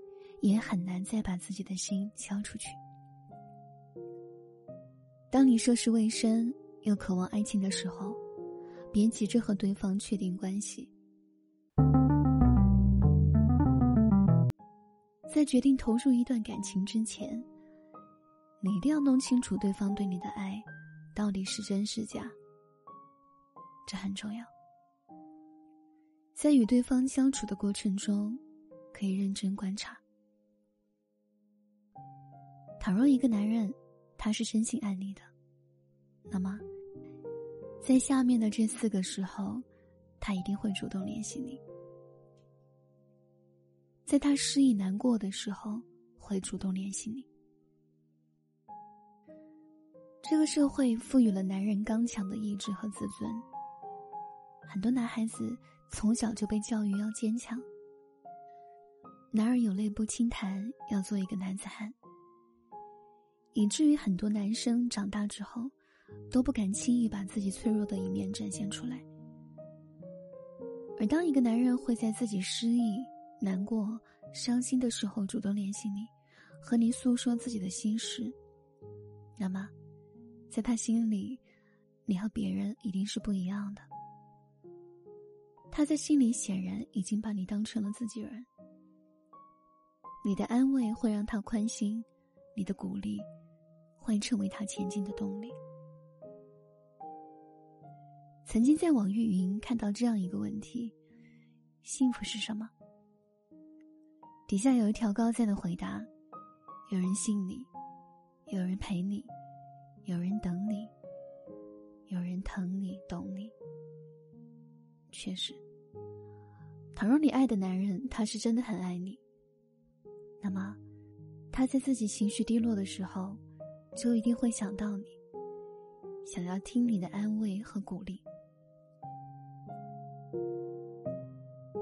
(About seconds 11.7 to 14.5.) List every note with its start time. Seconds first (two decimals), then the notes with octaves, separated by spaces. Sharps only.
11.78 D2 D3 C4
11.94 C4
12.10 D4
12.25 C4
12.41 C2 B2 B3
12.57 G3
13.03 E2 D3
13.35 A3
13.49 B3
13.60 D4
13.65 D2 C3 C4
13.81 B3
13.96 A3
14.11 G3
14.28 B2 E3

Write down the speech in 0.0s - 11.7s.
也很难再把自己的心交出去。当你涉世未深又渴望爱情的时候，别急着和对方确定关系，